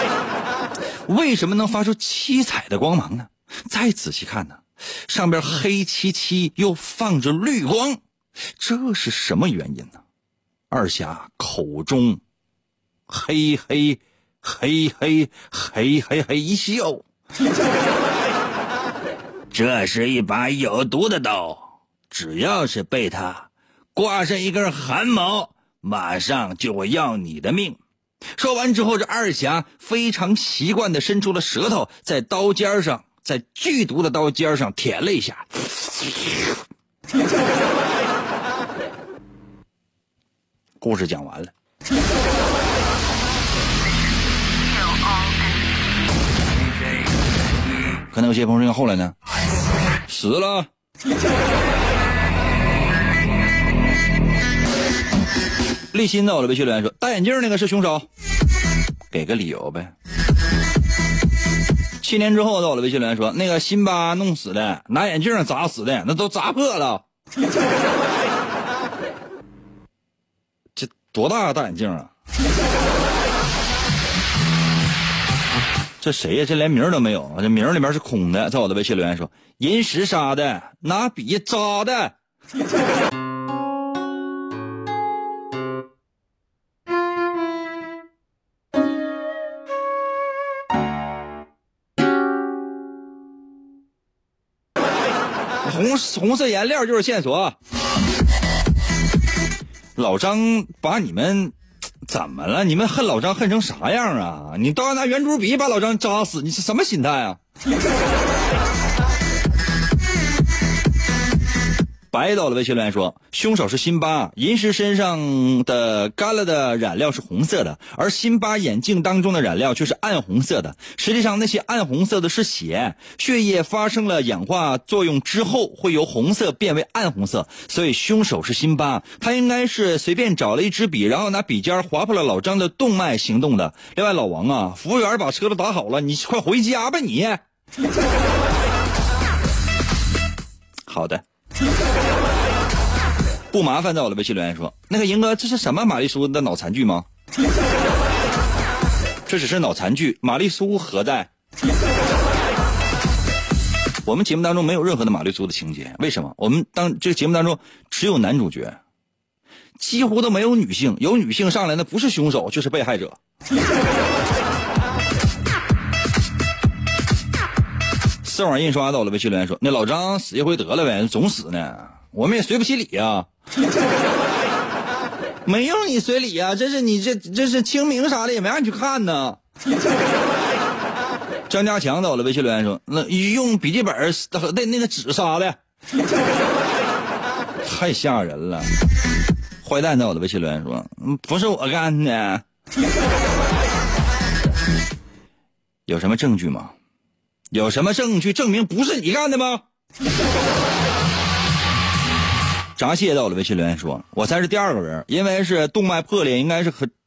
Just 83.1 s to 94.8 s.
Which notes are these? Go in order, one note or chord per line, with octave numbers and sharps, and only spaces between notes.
C3
C#4
F#4
A2
G#4
C3
F4
E4
C#4 D#4 D#5
C#5
D2 F#5 A#5
C#4 F#4 G4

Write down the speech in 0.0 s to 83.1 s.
为什么能发出七彩的光芒呢？再仔细看呢，上边黑漆漆又放着绿光，这是什么原因呢？二侠口中嘿嘿嘿嘿嘿嘿嘿一笑，这是一把有毒的刀，只要是被他。挂上一根汗毛，马上就会要你的命。说完之后，这二侠非常习惯的伸出了舌头，在刀尖上，在剧毒的刀尖上舔了一下。故事讲完了。可能有些朋友说后来呢？死了。立新的我的微信留言说：“戴眼镜那个是凶手，给个理由呗。”七年之后到我的微信留言说：“那个辛巴弄死的，拿眼镜砸死的，那都砸破了。这多大大眼镜啊？这谁呀？这连名都没有，这名里面是空的。在我的微信留言说：银石杀的，拿笔扎的。